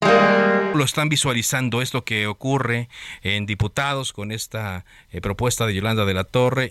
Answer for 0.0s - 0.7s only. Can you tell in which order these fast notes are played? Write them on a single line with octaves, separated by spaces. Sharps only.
G#3 G3 A#3